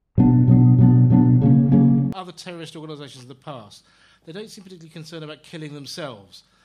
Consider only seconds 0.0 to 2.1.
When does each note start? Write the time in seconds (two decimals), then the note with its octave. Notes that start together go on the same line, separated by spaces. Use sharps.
0.18 B2 F#3 B3 D4
0.48 B2 F#3 B3 D4
0.78 B2 F#3 B3 D4
1.10 B2 F#3 B3 D4
1.41 C#3 F#3 A#3 C#4
1.72 C#3 F#3 A#3 C#4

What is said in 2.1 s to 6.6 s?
other terrorist organisations in the past, they don't seem particularly concerned about killing themselves.